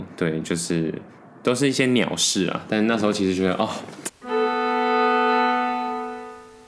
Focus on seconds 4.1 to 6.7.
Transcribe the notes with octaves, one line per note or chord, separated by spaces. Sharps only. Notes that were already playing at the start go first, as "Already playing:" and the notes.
B3 A4